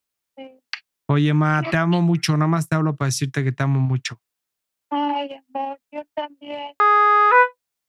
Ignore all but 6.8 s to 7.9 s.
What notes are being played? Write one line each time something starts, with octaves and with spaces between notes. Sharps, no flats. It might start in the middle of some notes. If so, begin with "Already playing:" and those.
Already playing: G#4
B4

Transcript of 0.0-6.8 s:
Oye, ma, te amo mucho. Nada más te hablo para decirte que te amo mucho. Ay, amor, yo también.